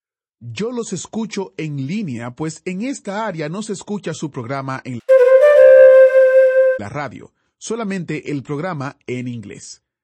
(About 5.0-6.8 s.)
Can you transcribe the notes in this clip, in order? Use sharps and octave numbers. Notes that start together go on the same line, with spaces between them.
C5
B4
C5
D5
C5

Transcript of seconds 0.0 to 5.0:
Yo los escucho en línea, pues en esta área no se escucha su programa en